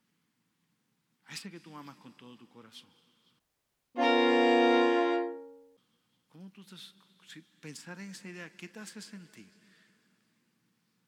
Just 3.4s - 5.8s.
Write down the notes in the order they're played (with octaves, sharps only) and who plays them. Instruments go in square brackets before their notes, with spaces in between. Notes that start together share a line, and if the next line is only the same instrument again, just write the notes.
[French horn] B3 [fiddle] C#4 A#4 [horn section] F4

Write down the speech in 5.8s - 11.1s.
¿Cómo tú te, si pensar en esa idea, qué te hace sentir?